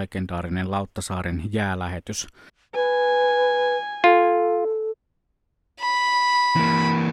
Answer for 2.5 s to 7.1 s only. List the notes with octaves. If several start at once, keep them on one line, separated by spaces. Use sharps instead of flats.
B4 G#5
F4 A4
B5
E3 A#3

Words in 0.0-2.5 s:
legendaarinen Lauttasaaren jäälähetys,